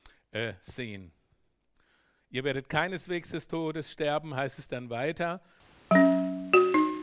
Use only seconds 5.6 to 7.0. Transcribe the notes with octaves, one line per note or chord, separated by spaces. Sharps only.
F#3 C#4
F#4
D#4